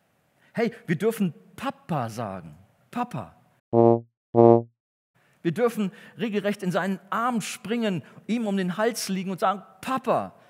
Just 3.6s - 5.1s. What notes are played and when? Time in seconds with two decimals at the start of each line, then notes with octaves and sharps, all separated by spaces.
3.73 A#2
4.35 A#2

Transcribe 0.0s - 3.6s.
Hey, wir dürfen Papa sagen. Papa.